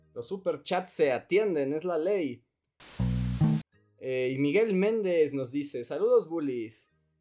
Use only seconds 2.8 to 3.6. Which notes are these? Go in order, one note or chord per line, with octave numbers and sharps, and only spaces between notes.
B1
D#3 A3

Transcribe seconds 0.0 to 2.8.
los super chats se atienden, es la ley.